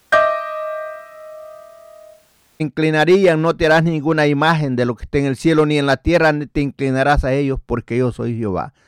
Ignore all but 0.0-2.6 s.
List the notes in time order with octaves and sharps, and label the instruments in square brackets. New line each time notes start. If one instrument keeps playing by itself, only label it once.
[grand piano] D#5 E5 D6 G6 A#6